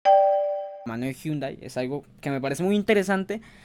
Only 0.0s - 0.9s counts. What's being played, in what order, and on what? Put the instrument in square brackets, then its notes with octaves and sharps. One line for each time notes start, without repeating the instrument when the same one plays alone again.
[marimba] D5 G5